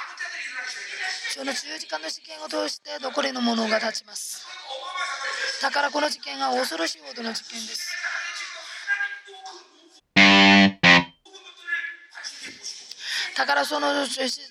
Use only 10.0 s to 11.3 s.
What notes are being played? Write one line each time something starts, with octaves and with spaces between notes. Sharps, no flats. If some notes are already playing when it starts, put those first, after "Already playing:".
G2
F2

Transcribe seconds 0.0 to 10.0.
その十字架の事件を通して残りのものが立ちます。だからこの事件は恐ろしいほどの事件です。